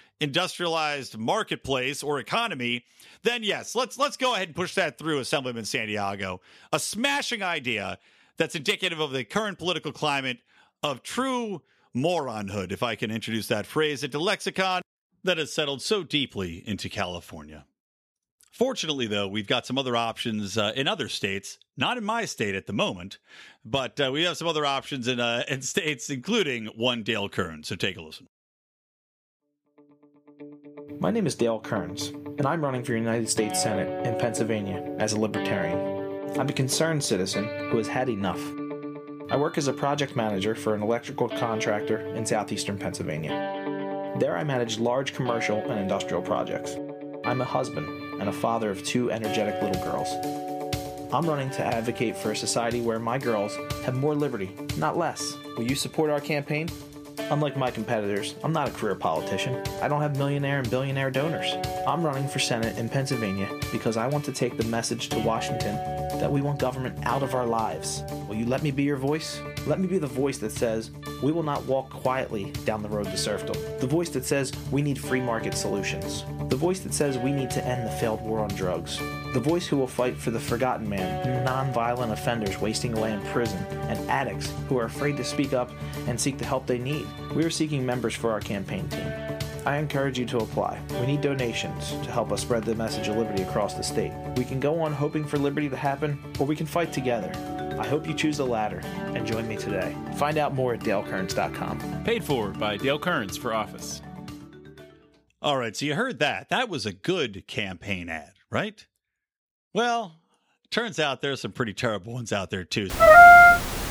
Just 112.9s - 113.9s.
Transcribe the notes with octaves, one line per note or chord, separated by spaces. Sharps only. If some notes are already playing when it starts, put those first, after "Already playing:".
E5
D#5
F5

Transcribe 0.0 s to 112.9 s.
industrialized marketplace or economy, then yes, let's let's go ahead and push that through Assemblyman Santiago. A smashing idea that's indicative of the current political climate of true moronhood, if I can introduce that phrase into lexicon that has settled so deeply into California. Fortunately, though, we've got some other options uh, in other states. Not in my state at the moment, but uh, we have some other options in uh, in states, including one Dale Kern. So take a listen. My name is Dale Kerns, and I'm running for United States Senate in Pennsylvania as a Libertarian. I'm a concerned citizen who has had enough. I work as a project manager for an electrical contractor in southeastern Pennsylvania. There, I manage large commercial and industrial projects. I'm a husband and a father of two energetic little girls. I'm running to advocate for a society where my girls have more liberty, not less. Will you support our campaign? Unlike my competitors, I'm not a career politician. I don't have millionaire and billionaire donors. I'm running for Senate in Pennsylvania because I want to take the message to Washington that we want government out of our lives. Will you let me be your voice? Let me be the voice that says, we will not walk quietly down the road to serfdom. The voice that says, we need free market solutions. The voice that says, we need to end the failed war on drugs. The voice who will fight for the forgotten man, non-violent offenders wasting away in prison, and addicts who are afraid to speak up and seek the help they need. We are seeking members for our campaign team. I encourage you to apply. We need donations to help us spread the message of liberty across the state. We can go on hoping for liberty to happen, or we can fight together. I hope you choose the latter and join me today. Find out more at dalekerns.com. Paid for by Dale Kerns for office. All right, so you heard that. That was a good campaign ad right? Well, turns out there's some pretty terrible ones out there too.